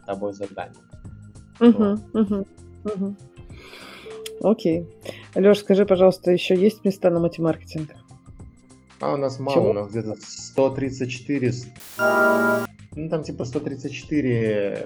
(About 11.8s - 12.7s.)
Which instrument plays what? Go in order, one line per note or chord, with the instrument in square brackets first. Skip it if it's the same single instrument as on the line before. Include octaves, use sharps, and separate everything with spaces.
[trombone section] A#2 [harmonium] G#3 E4 G4 [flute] D#5 [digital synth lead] F6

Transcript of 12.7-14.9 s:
ну там типа 134,